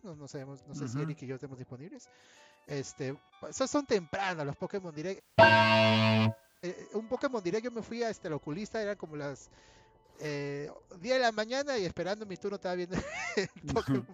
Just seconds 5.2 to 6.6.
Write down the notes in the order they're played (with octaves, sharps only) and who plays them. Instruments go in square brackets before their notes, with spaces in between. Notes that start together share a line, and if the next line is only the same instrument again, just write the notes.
[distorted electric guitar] A2 C#5 [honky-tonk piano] E5 A#5 G6